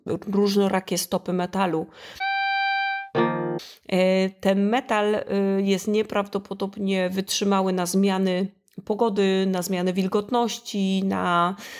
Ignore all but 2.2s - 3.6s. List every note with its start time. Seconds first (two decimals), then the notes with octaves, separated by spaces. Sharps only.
2.21 G5
3.15 D#3 F3 A#3